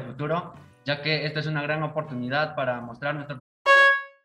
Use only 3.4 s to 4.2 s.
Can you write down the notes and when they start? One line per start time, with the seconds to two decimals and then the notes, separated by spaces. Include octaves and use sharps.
3.67 C#5